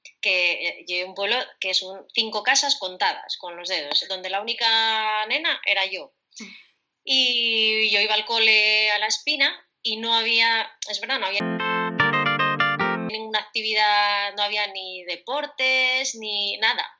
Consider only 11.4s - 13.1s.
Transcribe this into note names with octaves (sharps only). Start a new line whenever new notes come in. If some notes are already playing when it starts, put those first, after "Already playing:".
Already playing: F3 A3 C4
A4 C5
D3 G3 A#3 A#4 D5
C5 D#5
D5 F5
C5 D#5
D5 F5
F3 A3 C4 G4 A#4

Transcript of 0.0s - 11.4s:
que es un pueblo que son cinco casas contadas con los dedos, donde la única nena era yo. Y yo iba al cole a la espina y no había, es verdad, no había